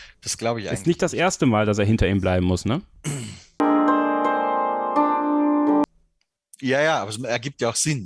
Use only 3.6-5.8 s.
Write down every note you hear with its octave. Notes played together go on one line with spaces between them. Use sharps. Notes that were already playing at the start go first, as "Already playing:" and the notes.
Already playing: D3 F3 G#3 A#3 C4 D4 G#4 A#4
C5
C5
D4
D3 G3